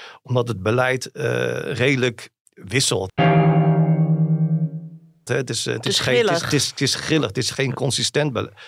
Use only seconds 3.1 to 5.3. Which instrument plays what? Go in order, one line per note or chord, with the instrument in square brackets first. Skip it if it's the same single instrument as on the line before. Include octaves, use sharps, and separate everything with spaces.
[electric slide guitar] D#3 E3 C#4 G4 C#5 F5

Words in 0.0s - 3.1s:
Omdat het beleid redelijk wisselt.